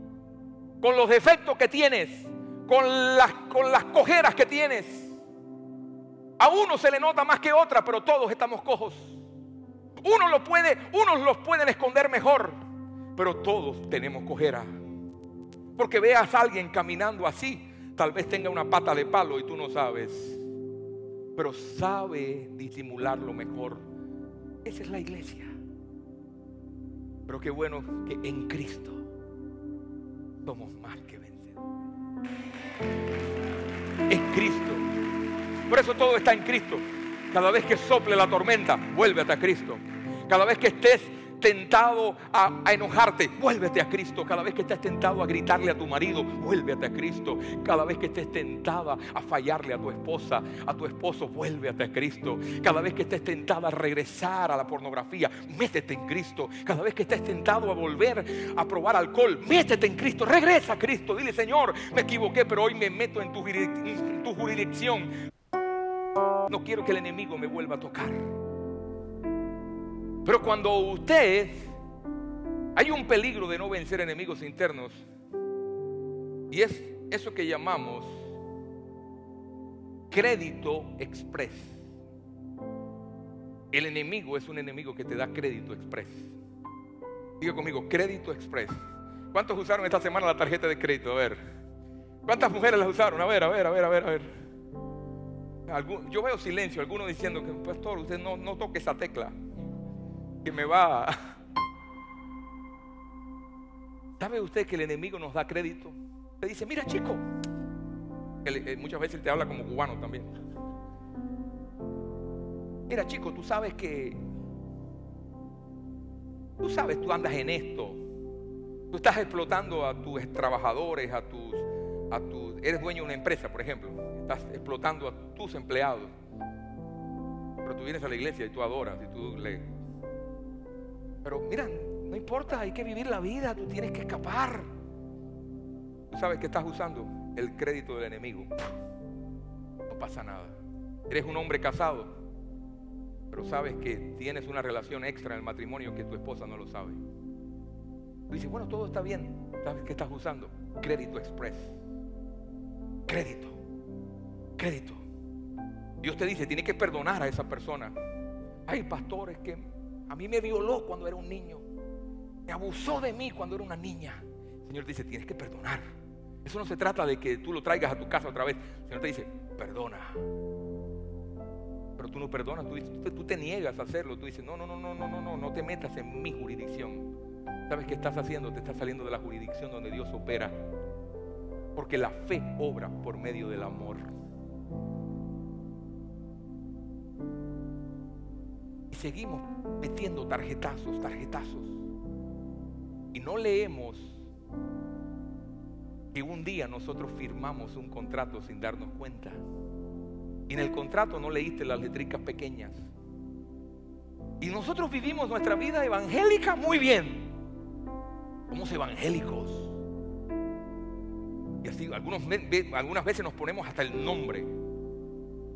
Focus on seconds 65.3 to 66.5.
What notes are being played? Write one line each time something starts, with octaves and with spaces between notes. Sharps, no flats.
F#4
G3